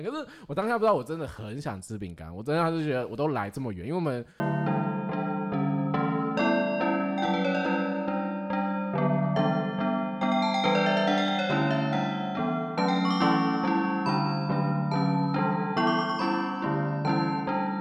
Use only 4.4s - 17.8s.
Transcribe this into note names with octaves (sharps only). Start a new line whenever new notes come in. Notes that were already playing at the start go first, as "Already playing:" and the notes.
Already playing: D3 F#3 A3 E4 E5
E3 G3 D4
E3 G3 D4
D3 G3 C#4
E3 A3 C#4
G3 B3 E4 D5
G3 C#4 E4
G5
F#3 C#4 E4 F#5
B4
C#5
D5
G3 C#4 E4 D5
G3 D4
G3 D4
D3 F#3 B3
E3 G3 B3 D4 E5
G3 B3 D4
G3 B3 D4 G5
G5
A5
G5
E3 G3 D4 B4
D5
E5
E5
G3 D4 F#5
G5
G5
C#5
D3 A3 C#4 E4 C#5
E5
G3 D4 F#5
E3 B3 D4
F#3 A3 C#4 A5
G5
C#6
D6
E3 A3 C#4 E4 C#6
G3 C#4 E4
D3 G3 D4 B5
D3 F#3 A3 D4
D3 F#3 C#4 A5
E3 G3 D4
E3 B3 E4 C#6
D6
D6
C#6
G3 C#4 E4 B5
D3 A3 E4
E3 G3 C#4 E4 A5
G3 D4